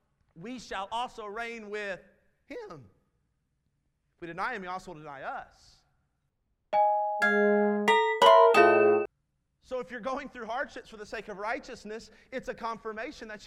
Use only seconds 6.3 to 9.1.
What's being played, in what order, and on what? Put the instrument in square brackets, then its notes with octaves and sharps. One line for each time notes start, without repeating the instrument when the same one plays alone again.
[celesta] D#5 G#5
[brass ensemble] G#3 [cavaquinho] F5 [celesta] G#6
[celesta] A4 [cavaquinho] A#5 [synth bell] B6
[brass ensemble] A#4 [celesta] C#5 E5 [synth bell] A5 [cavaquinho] B5 C6
[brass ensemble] A2 [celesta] F4 D#6 [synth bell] G#4 D#5 E7 [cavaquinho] G5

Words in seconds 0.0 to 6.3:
we shall also reign with him. If we deny him, he also will deny us.